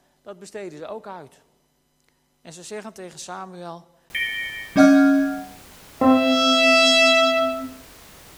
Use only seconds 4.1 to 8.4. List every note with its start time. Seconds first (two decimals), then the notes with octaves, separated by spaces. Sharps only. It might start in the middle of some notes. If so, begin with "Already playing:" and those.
4.15 A6 A#6 C#7 D7 G7
4.76 G3 C#4 D#5 F#5 F6 G#6
6.01 C4 E5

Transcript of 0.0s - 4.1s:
dat besteden ze ook uit. En ze zeggen tegen Samuel: